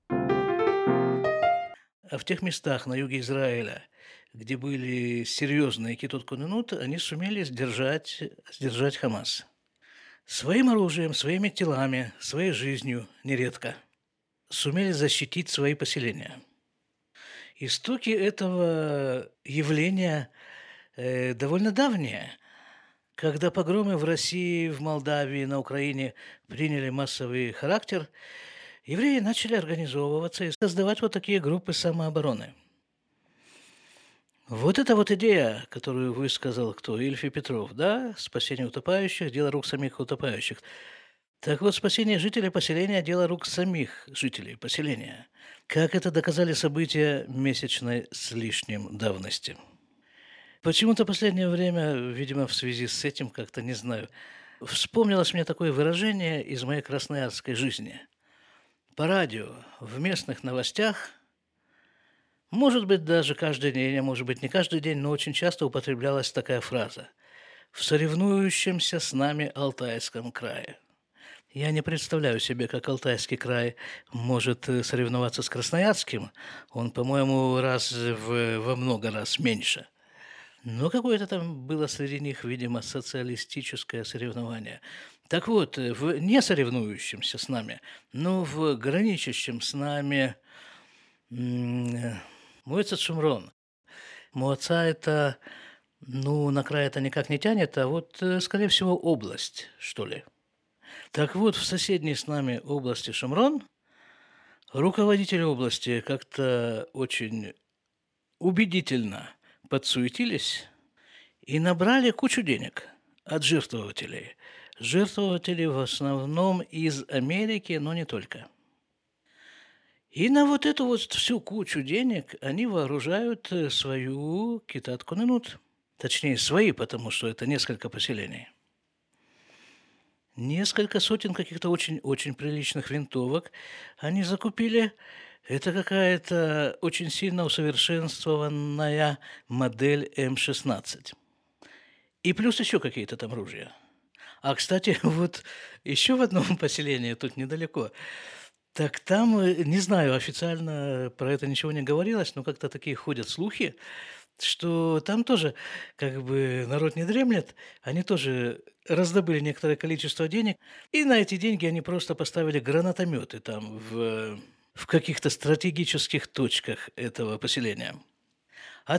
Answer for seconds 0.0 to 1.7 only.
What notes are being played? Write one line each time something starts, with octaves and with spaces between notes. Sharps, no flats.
D2 C3 G3 C4 F4
G4
F4
A4
G4
C3 F3 A#3 F4
D#5
F5